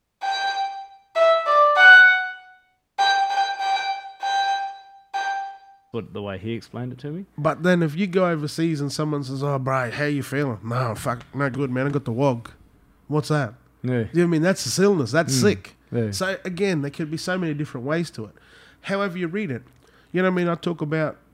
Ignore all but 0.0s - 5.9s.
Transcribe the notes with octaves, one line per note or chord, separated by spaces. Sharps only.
G5
E5
D5
F#5
G5
G5
G5
G5
G5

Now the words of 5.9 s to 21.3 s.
what the way he explained it to me. but then if you go overseas and someone says, "Oh, bro, how you feeling?" No, fuck, no good, man. I got the wog. What's that? Yeah, You know what I mean? That's a illness. That's Mm. sick. yeah. So again, there could be so many different ways to it. However you read it, you know what I mean. I talk about,